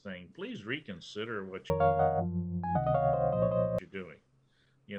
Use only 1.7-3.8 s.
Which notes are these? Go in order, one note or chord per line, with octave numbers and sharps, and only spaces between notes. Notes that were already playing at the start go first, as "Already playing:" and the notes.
Already playing: F2 D#3 A#4 C#5
C#5 F5
D#5 F#5
F#2 F3
G#5
C#2 C3 D#3 D#5 F#5
D#5
C#5 F5
C5 D#5
C2 A#2 F3 C5 D#5
C#5
C5 D#5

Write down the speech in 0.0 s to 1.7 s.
thing, please reconsider what